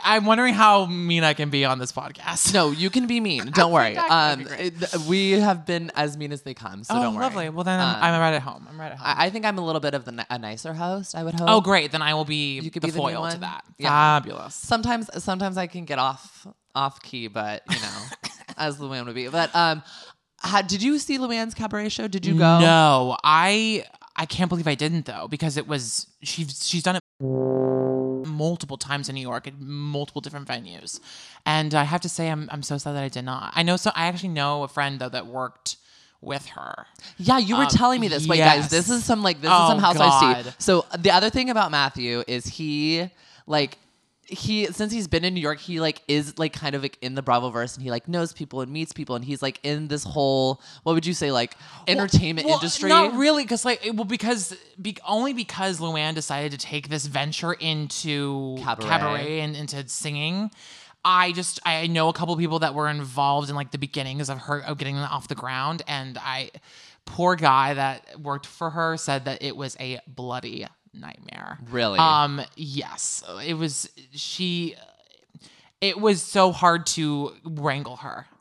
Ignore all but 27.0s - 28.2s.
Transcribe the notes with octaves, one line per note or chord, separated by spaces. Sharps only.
C3